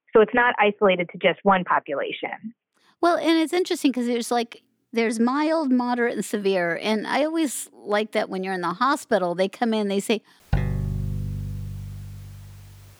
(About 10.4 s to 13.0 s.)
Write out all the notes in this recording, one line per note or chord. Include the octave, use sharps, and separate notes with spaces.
G1 B2